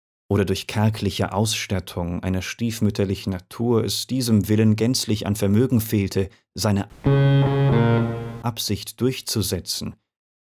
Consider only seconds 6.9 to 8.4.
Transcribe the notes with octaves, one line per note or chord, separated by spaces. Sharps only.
C#3
C#3
A#2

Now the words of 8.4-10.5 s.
Absicht durchzusetzen,